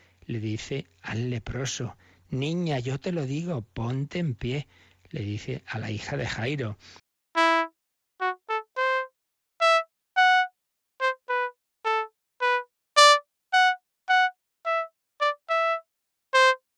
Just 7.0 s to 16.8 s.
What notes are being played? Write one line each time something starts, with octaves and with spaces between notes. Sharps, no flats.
E4
F#4
A4
C5
E5
F#5
C5
B4
A4
B4
D5
F#5
F#5
E5
D5
E5
C5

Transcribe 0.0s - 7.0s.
Le dice al leproso, niña, yo te lo digo, ponte en pie le dice a la hija de Jairo,